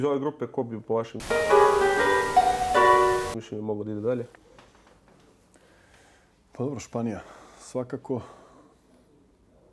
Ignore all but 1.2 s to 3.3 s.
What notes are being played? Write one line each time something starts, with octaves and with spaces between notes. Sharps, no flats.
A#4 D#5
G4 G#4 B4 C#5
G4
D4 G4 A#4 B4
F#5
F#4 A#4 B4 D5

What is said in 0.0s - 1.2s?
iz ove grupe, ko bi po vašem